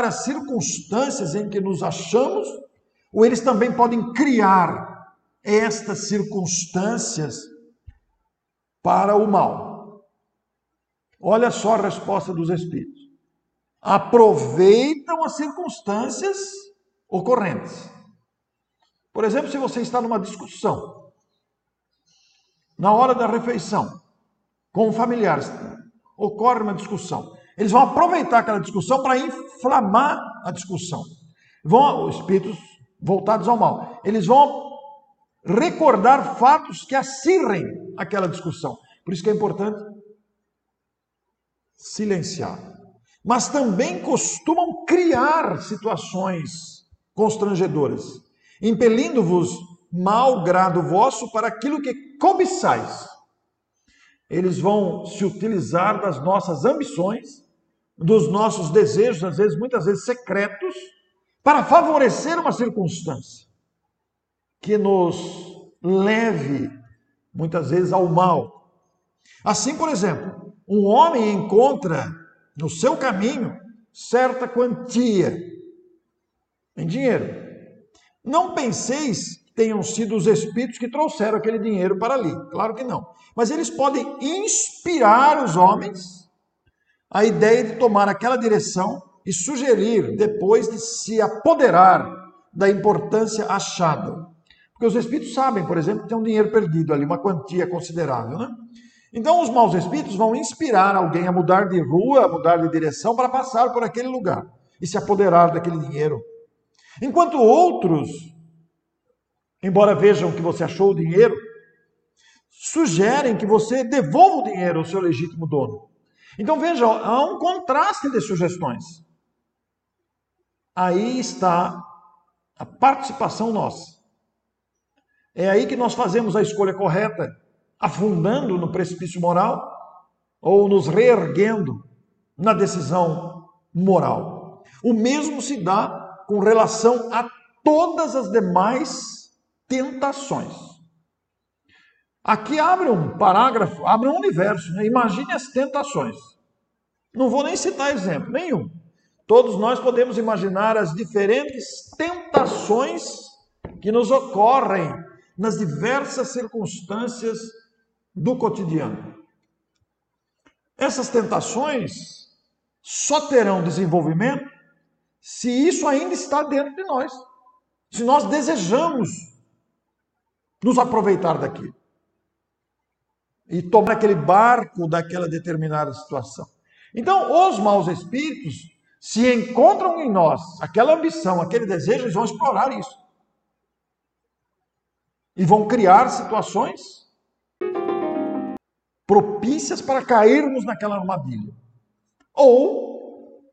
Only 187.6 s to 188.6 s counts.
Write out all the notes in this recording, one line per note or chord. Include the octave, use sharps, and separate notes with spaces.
F#4 G#4
F4 G4
F4 G4
D#4 F4
C#4 D#4
C4